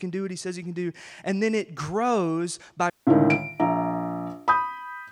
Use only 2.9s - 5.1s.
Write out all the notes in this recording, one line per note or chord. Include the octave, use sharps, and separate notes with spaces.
C#2 A2 D3 D#3
D7
A#1 E5 A#5
B5 D#6 G6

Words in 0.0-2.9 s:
can do what He says He can do. And then it grows by